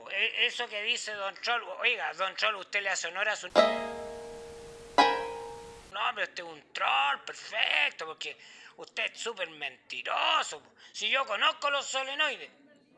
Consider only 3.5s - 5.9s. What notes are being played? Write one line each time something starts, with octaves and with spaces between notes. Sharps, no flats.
G#3 A#3 D#5 E5
A#4 C5 G5 G#5 B5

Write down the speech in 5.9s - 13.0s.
nombre, usted es un troll, perfecto, porque usted es súper mentiroso. Si yo conozco los solenoides,